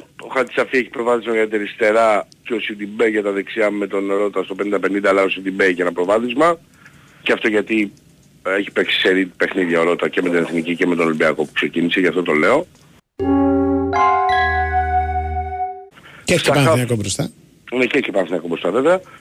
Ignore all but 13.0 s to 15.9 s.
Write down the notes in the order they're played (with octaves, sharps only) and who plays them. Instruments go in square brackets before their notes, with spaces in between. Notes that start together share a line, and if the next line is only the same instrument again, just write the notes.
[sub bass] F2 [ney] C#4 [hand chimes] G4
[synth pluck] F5 G#5 C6 [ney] F#5
[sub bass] D#2 [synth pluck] G#6 B6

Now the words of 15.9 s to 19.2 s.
Και έχει και Στα Παναθηναϊκό μπροστά. Ναι, και έχει Παναθηναϊκό μπροστά βέβαια.